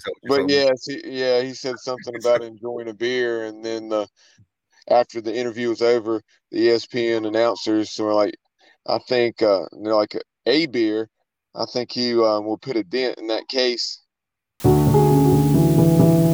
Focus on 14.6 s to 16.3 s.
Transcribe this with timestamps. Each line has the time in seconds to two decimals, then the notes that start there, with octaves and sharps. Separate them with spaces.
14.64 D2 F#4
14.87 D2
14.94 G#4
15.10 C#3
15.25 F#4
15.32 D2
15.54 E3
15.78 E3
15.99 E3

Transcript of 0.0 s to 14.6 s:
But, but yes, he, yeah, he said something about enjoying a beer, and then uh, after the interview was over, the ESPN announcers were like, "I think uh, they're like a beer. I think he um, will put a dent in that case."